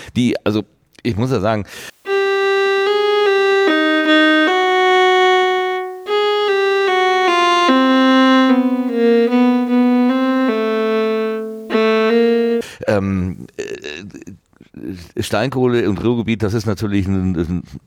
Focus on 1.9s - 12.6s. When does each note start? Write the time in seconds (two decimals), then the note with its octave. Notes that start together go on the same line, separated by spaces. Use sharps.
2.06 G4
2.86 G#4
3.26 G4
3.67 D#4
4.07 D#4
4.47 F#4
6.07 G#4
6.48 G4
6.88 F#4
7.27 F4
7.68 C4
8.49 B3
8.88 A#3
9.29 B3
9.69 B3
10.09 C4
10.49 A3
11.70 A3
12.10 A#3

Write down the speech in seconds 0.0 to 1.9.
die, also ich muss ja sagen,